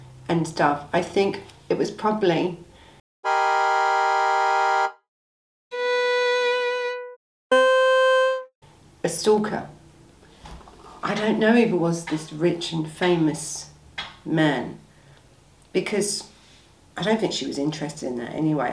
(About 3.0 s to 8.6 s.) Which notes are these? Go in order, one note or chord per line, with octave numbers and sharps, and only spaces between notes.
G4 A#4 D#5 G#5 B5 C6
B4
C5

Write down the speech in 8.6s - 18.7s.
a stalker. I don't know if it was this rich and famous man because I don't think she was interested in that anyway.